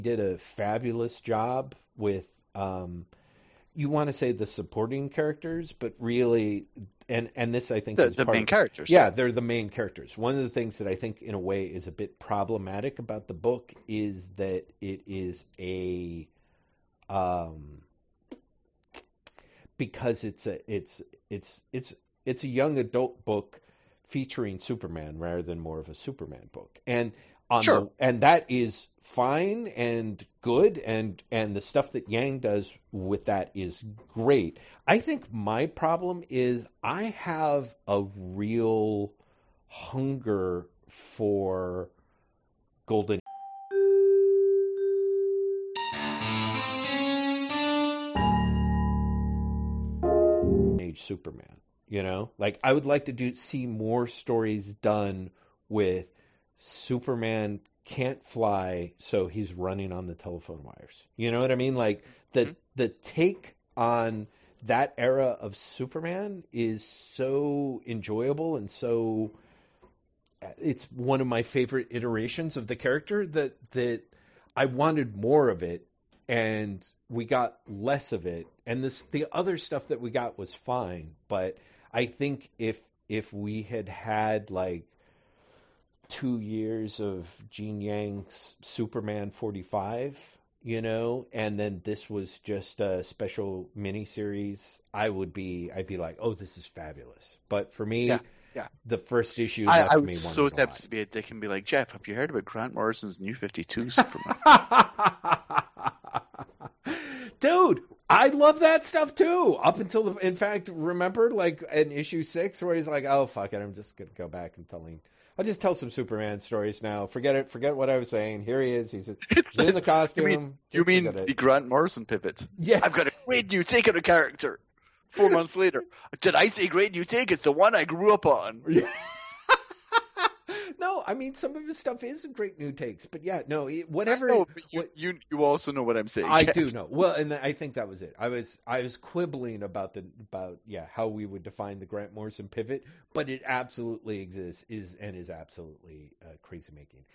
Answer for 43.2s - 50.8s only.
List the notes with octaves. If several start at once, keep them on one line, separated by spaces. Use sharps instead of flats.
G5
G4
G4
A#5
D2
A2
C4
C#4
D4
D1 G#5 B5 A#6 F7
F4 G#4 A4 D#5
D1 C#2 G3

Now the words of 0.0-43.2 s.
did a fabulous job with um you want to say the supporting characters, but really and and this I think The, is the part main of, characters. yeah, they're the main characters. One of the things that I think, in a way, is a bit problematic about the book is that it is a, um, because it's a it's it's it's it's a young adult book featuring Superman rather than more of a Superman book, and on Sure. the, and that is fine and good, and and the stuff that Yang does with that is great. I think my problem is I have a real hunger for Golden